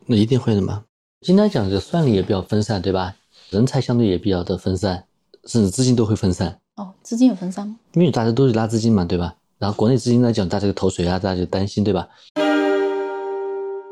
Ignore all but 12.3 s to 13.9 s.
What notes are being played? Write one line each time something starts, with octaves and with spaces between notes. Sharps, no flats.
D4 G4 A#4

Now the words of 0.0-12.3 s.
那一定会的嘛。今天讲这算力也比较分散，对吧？人才相对也比较的分散，甚至资金都会分散。哦，资金有分散吗？因为大家都是拉资金嘛，对吧？然后国内资金来讲，大家就投谁啊，大家就担心，对吧？